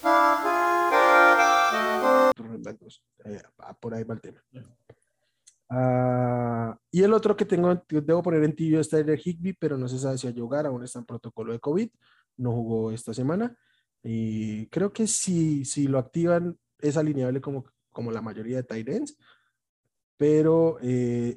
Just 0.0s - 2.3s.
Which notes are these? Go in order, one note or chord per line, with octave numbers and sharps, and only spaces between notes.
D4 E4 F5
F4 G#4
D4 F4 A#4 C5 F5 G5
F5 G5 D6 E6
A3 F#4 D#5
C4 D4 C5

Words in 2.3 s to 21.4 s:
tu running back 2. Eh, por ahí va el tema. Ah, y el otro que tengo, debo poner en tibio es Tyler Higby, pero no se sabe si va a jugar, aún está en protocolo de COVID, no jugó esta semana. Y creo que si, si lo activan, es alineable como como la mayoría de Tyrants, pero eh,